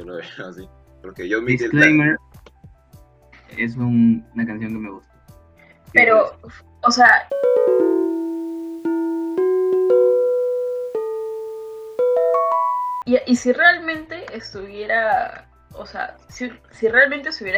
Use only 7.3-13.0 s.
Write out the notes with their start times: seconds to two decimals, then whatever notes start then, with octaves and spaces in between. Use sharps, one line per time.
7.31 C#5
7.43 B4
7.56 A4
7.67 F#4
7.80 E4
8.85 E4
9.38 F#4
9.73 F#4
9.90 B4
10.95 A4
11.99 B4
12.17 E5
12.34 C#6
12.52 B5